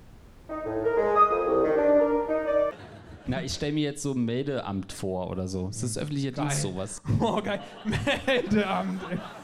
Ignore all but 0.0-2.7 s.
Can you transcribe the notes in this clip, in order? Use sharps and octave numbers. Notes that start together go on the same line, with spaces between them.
D#4
A2
A#4
G#3
D#6
F2
C2
D#3
D4
A#4
D#4
D5